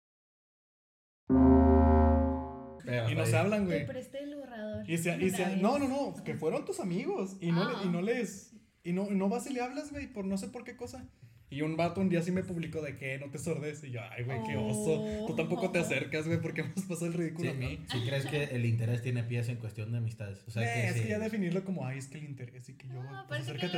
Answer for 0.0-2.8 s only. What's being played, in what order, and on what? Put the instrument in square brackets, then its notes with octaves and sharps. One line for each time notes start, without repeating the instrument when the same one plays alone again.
[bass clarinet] D#2 [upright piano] C3